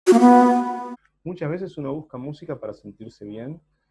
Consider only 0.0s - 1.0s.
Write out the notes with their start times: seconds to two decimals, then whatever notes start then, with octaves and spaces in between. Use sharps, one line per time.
0.07 F#4
0.13 A#3
0.20 B3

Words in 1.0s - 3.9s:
Muchas veces uno busca música para sentirse bien